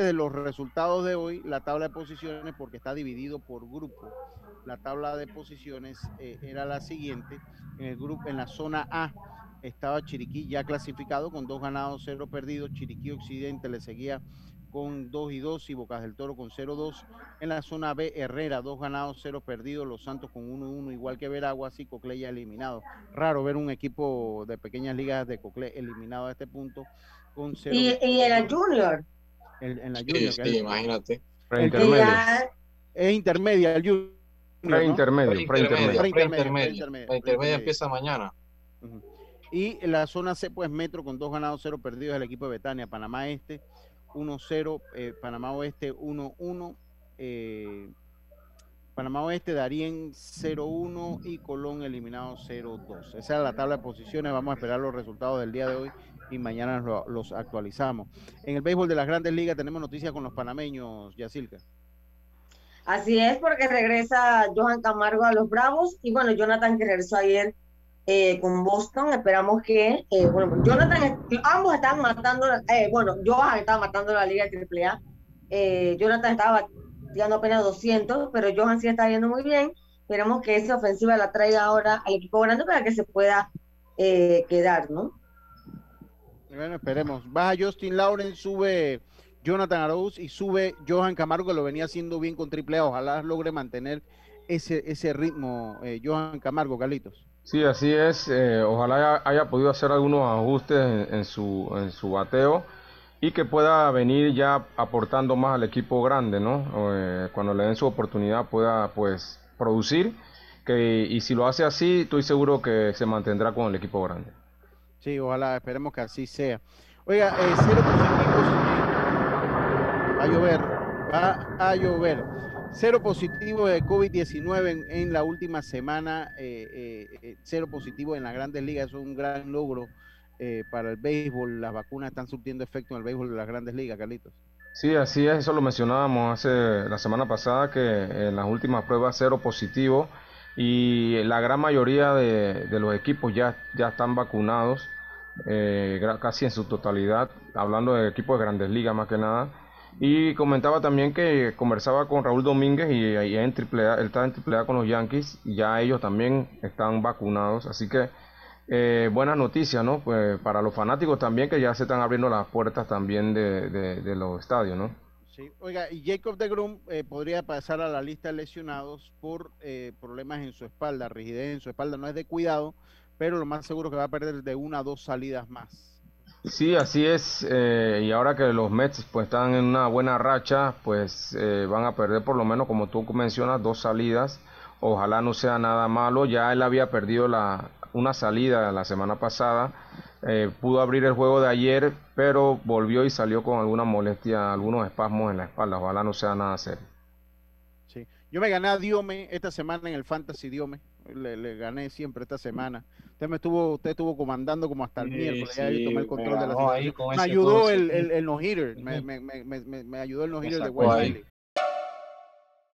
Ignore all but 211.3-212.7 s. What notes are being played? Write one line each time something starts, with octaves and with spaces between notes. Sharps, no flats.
D5 D#5 F5 F#5 C#6 E6